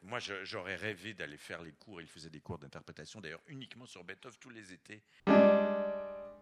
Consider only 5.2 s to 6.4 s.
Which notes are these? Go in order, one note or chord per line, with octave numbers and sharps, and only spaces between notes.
G3 G#3 D4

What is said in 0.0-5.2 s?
Moi, j'aurais rêvé d'aller faire les cours. Il faisait des cours d'interprétation, d'ailleurs, uniquement sur Beethoven tous les étés